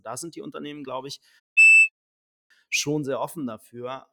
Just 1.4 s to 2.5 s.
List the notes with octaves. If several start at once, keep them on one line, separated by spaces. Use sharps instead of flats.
E7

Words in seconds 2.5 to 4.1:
schon sehr offen dafür.